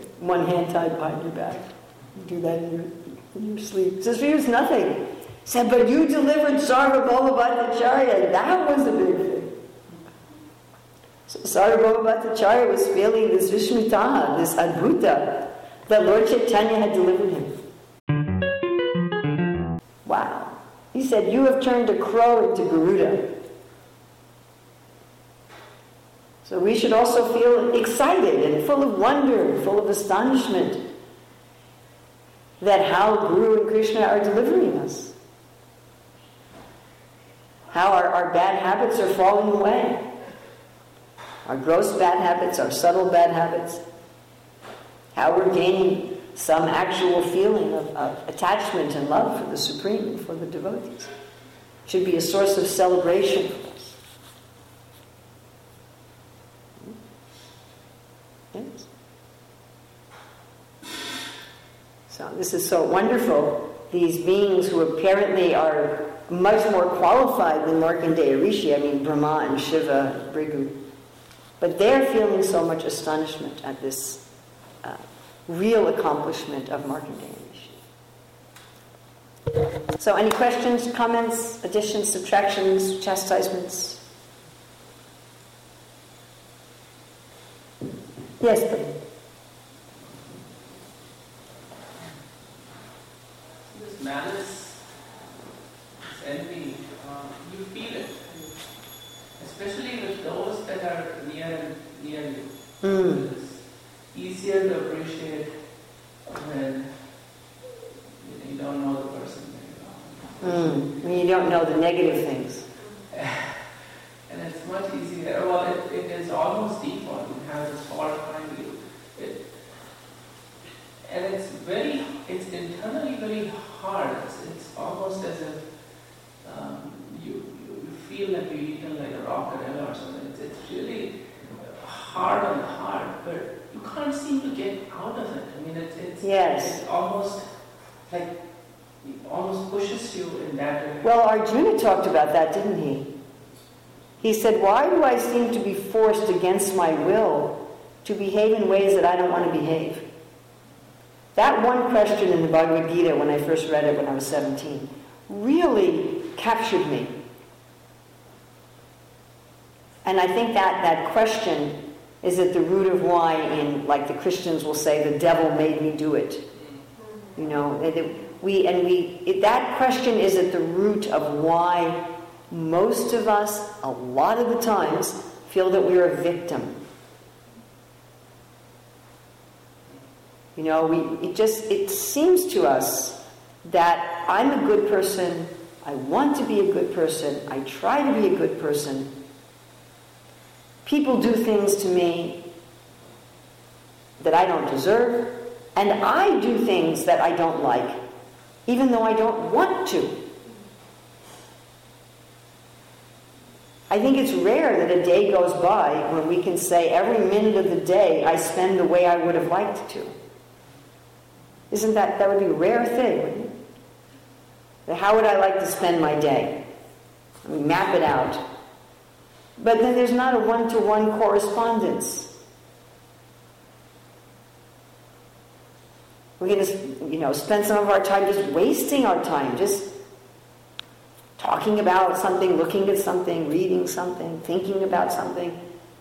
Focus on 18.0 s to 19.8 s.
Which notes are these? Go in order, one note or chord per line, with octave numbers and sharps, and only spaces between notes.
D3
F#2
C#5
F4
B4
F3
G#4
D3
F3
E2